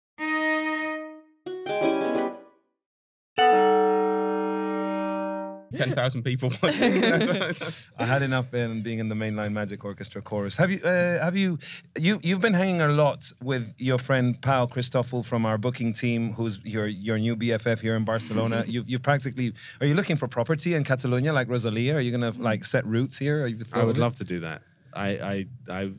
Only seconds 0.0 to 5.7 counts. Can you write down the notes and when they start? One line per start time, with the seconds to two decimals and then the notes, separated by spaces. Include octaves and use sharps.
0.19 D#4 D#5
1.46 F#4
1.66 G#3 G5
1.81 G3 C#4 E4 G#5
2.01 G#3 B3
2.15 G3 B4 B5
3.38 B3 A4 F#5
3.51 G3 D#4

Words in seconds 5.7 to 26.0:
ten thousand people watching. I had enough in being in the mainline Magic Orchestra chorus. Have you? Uh, have you? You you've been hanging a lot with your friend Pal Christoffel from our booking team, who's your your new BFF here in Barcelona. you you practically are you looking for property in Catalonia like Rosalia? Are you gonna like set roots here? Are you I would love to do that. I, I, I,